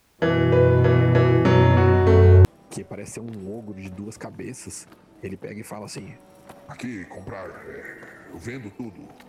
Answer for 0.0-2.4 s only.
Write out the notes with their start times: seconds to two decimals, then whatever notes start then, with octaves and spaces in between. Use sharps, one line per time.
0.22 F#2 B2 E3
0.52 B4
0.84 E3
1.15 E3
1.45 F#2 B2 F#3
1.77 F#4
2.07 F#2 A3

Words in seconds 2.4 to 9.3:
que parece ser um ogro de duas cabeças. Ele pega e fala assim: Aqui, comprar, é, eu vendo tudo.